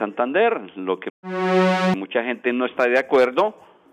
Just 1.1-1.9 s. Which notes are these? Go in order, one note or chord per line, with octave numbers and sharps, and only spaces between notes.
F#3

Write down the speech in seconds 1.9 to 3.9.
mucha gente no está de acuerdo,